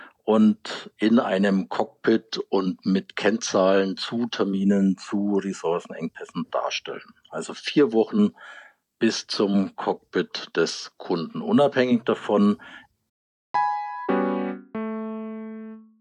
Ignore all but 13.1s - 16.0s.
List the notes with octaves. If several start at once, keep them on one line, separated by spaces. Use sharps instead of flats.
G#5 B5
G3 B3 C#4 F#4 G4
A3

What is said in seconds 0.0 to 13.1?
und in einem Cockpit und mit Kennzahlen zu Terminen, zu Ressourcenengpässen darstellen. Also vier Wochen bis zum Cockpit des Kunden, unabhängig davon,